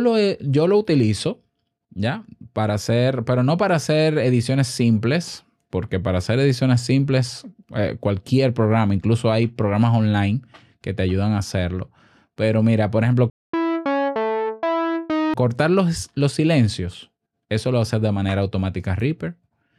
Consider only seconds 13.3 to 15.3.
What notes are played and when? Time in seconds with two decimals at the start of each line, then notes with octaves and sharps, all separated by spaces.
13.53 E4
13.86 C#4
14.16 A3
14.63 E4
15.10 D#4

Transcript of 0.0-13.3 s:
lo, yo lo utilizo, ¿ya? Para hacer, pero no para hacer ediciones simples, porque para hacer ediciones simples, cualquier programa, incluso hay programas online que te ayudan a hacerlo. Pero mira, por ejemplo,